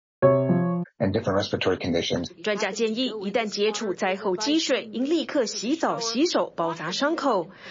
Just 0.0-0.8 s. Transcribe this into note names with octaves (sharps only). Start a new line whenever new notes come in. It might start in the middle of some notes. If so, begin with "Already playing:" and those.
C3 C#5
F3